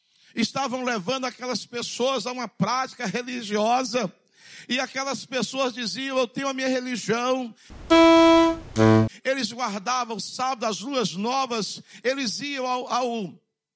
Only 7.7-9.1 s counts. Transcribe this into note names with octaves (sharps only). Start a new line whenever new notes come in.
E4
A2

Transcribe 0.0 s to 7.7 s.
estavam levando aquelas pessoas a uma prática religiosa. E aquelas pessoas diziam, eu tenho a minha religião.